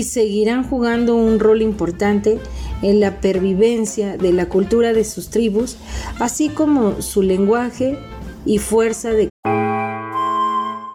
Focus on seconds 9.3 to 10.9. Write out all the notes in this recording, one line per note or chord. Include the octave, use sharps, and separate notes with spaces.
A2 G#4 G5 D#7
C6